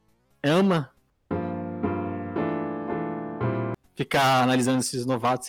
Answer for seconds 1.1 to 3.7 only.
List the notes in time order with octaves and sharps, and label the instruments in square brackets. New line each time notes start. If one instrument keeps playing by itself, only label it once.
[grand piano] G2 F3 A#3 F4
G2 F3 A#3 F4
E3 A3 D4 F4
E3 A3 D4 F4
A#2 G3 C4 E4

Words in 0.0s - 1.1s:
ama